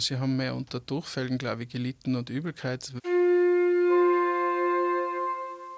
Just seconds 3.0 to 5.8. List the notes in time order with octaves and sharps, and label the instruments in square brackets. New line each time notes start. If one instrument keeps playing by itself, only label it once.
[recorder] F4
[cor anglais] C5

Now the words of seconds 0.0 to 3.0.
Sie haben mehr unter Durchfällen, glaube ich, gelitten und Übelkeit.